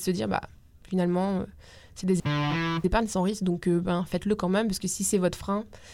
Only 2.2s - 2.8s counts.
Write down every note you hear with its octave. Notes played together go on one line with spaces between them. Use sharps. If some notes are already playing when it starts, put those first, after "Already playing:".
D3
E3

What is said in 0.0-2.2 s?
se dire, bah, finalement, c'est des